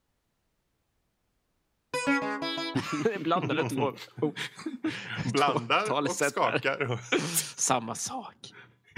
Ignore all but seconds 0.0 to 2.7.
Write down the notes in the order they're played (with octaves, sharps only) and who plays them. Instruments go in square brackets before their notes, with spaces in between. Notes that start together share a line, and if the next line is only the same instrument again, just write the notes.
[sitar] B4
C#4
G#3
E4
E4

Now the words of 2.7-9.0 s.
Eh, Blandade två oh. Blandar och skakar. Samma sak.